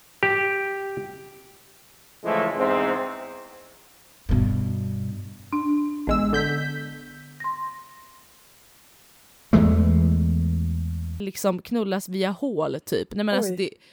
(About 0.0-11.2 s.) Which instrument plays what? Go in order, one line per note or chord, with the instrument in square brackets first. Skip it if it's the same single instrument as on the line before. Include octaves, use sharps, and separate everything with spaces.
[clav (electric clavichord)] G4
[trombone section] C#2 E3 F3 G#3 A3 E4
E2 G#2 C4
[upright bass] G2 B2
[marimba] D4
[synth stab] A1 G#3 E6 [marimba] B3
[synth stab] D3 G6 B6
[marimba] C6 A#6
[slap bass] E2 E3 G#3 A3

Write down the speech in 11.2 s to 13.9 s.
liksom knullas via hål typ. Nej men alltså Oj. det